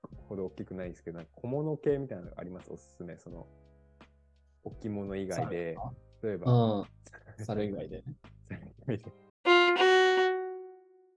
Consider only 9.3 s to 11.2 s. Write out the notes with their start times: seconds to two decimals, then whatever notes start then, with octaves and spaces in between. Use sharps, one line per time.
9.46 F4
9.77 F#4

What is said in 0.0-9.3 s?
ほど大きくないですけど、小物系みたいなのがあります、おすすめ。その、置物以外で、例えば、うん。猿以外でね。